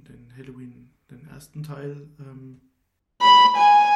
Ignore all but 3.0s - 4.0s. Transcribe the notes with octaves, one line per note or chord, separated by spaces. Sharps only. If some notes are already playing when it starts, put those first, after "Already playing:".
B5
G#5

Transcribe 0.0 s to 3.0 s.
den Halloween, den ersten Teil. Ähm,